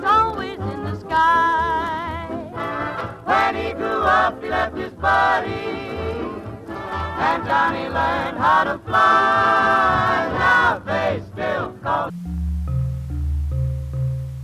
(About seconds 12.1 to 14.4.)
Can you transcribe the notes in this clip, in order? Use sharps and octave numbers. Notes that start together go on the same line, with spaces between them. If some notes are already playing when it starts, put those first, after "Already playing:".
Already playing: F3
D2
C3
D2
C3
C3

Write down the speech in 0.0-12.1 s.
always in the sky. When he grew up, he left his buddy. And Johnny learned how to fly. Call